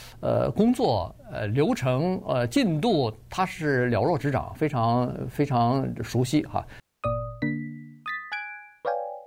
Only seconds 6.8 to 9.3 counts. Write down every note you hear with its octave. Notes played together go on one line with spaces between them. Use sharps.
G1 A#2 D5 D#6
D3 A#3 D4 B6
D#6 A6 B6
G#5 F#6 G#6 D7
B4 C#5 D5 F5 G5 G#5